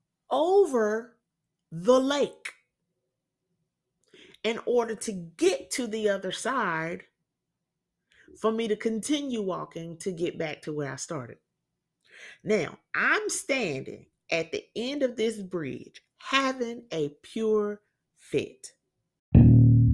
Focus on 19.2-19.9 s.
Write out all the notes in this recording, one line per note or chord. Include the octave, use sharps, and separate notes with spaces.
D#1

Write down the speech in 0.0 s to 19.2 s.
over the lake. In order to get to the other side, for me to continue walking to get back to where I started. Now, I'm standing at the end of this bridge having a pure fit